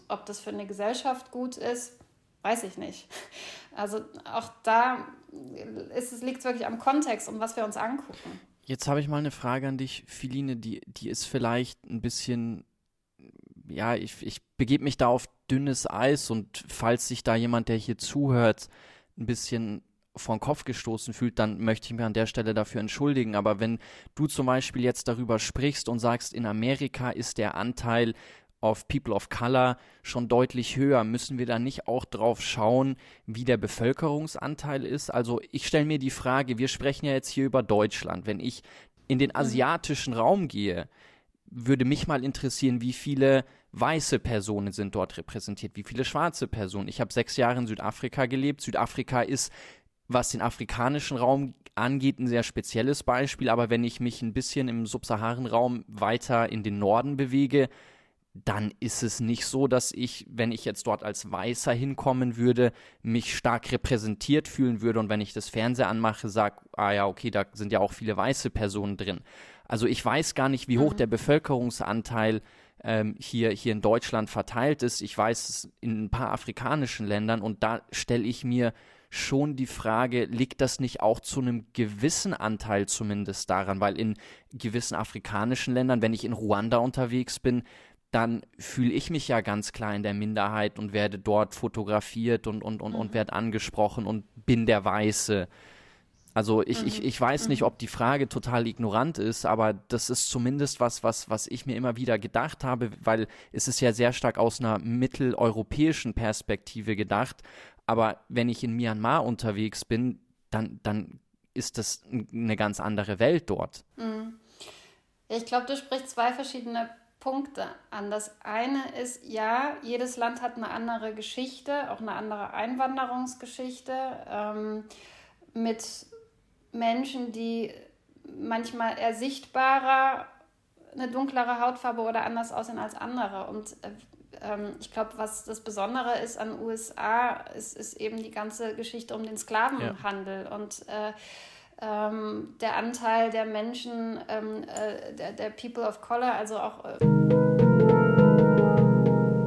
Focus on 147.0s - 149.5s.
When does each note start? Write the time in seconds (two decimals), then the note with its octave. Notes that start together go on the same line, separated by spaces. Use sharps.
147.01 C3 D#3 G#3 A#4
147.30 B4
147.59 C3 F3 A3 A#4
147.80 A4
147.89 A#4
148.18 D#3 G#3 B4
148.38 A#4
148.58 G#4
148.77 C3 F3 G#3 A#4
149.06 A#4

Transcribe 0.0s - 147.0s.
Ob das für eine Gesellschaft gut ist, weiß ich nicht. Also auch da ist es liegt wirklich am Kontext und was wir uns angucken. Jetzt habe ich mal eine Frage an dich, Philine, die die ist vielleicht ein bisschen ja, ich, ich begebe mich da auf dünnes Eis und falls sich da jemand, der hier zuhört, ein bisschen vor den Kopf gestoßen fühlt, dann möchte ich mich an der Stelle dafür entschuldigen. Aber wenn du zum Beispiel jetzt darüber sprichst und sagst, in Amerika ist der Anteil auf People of Color schon deutlich höher, müssen wir da nicht auch drauf schauen, wie der Bevölkerungsanteil ist? Also ich stelle mir die Frage, wir sprechen ja jetzt hier über Deutschland. Wenn ich in den mhm. asiatischen Raum gehe, würde mich mal interessieren, wie viele weiße Personen sind dort repräsentiert, wie viele schwarze Personen. Ich habe sechs Jahre in Südafrika gelebt. Südafrika ist, was den afrikanischen Raum angeht, ein sehr spezielles Beispiel. Aber wenn ich mich ein bisschen im Subsaharenraum weiter in den Norden bewege, dann ist es nicht so, dass ich, wenn ich jetzt dort als Weißer hinkommen würde, mich stark repräsentiert fühlen würde und wenn ich das Fernseher anmache, sag, ah ja, okay, da sind ja auch viele weiße Personen drin. Also ich weiß gar nicht, wie hoch mhm. der Bevölkerungsanteil ähm, hier, hier in Deutschland verteilt ist. Ich weiß es in ein paar afrikanischen Ländern und da stelle ich mir schon die Frage, liegt das nicht auch zu einem gewissen Anteil zumindest daran, weil in gewissen afrikanischen Ländern, wenn ich in Ruanda unterwegs bin, dann fühle ich mich ja ganz klar in der Minderheit und werde dort fotografiert und, und, und, mhm. und werde angesprochen und bin der Weiße. Also ich, mhm. ich, ich weiß nicht, mhm. ob die Frage total ignorant ist, aber das ist zumindest was, was, was ich mir immer wieder gedacht habe, weil es ist ja sehr stark aus einer mitteleuropäischen Perspektive gedacht. Aber wenn ich in Myanmar unterwegs bin, dann, dann ist das eine ganz andere Welt dort. Mhm. Ich glaube, du sprichst zwei verschiedene Punkte an. Das eine ist, ja, jedes Land hat eine andere Geschichte, auch eine andere Einwanderungsgeschichte ähm, mit Menschen, die manchmal eher sichtbarer eine dunklere Hautfarbe oder anders aussehen als andere. Und äh, ähm, ich glaube, was das Besondere ist an USA, ist, ist eben die ganze Geschichte um den Sklavenhandel ja. und äh, ähm, der Anteil der Menschen, ähm, äh, der, der, People of Color, also auch äh,